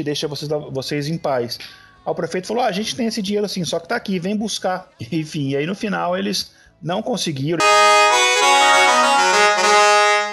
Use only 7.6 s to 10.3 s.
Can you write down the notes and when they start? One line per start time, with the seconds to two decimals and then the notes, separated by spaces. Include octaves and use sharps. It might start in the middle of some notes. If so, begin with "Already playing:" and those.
Already playing: D#4 G#4
8.11 F#4 B4
8.36 G#4
8.41 C#4 F#4
8.61 D#4
8.72 C#4 F#4
8.87 B3 D#4
9.02 C#4
9.17 F#3
9.33 G#3
9.57 F#3
9.63 G#3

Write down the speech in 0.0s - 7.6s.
deixa vocês, vocês em paz. Aí o prefeito falou, ah, a gente tem esse dinheiro assim, só que tá aqui, vem buscar. Enfim, e aí no final eles não conseguiram,